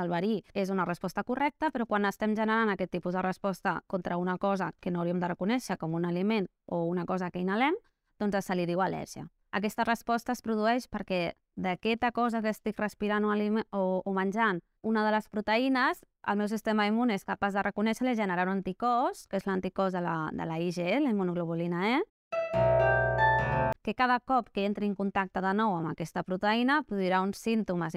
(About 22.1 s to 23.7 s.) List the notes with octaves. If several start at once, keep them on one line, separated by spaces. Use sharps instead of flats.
E5
B1
G4
A5
D2
C4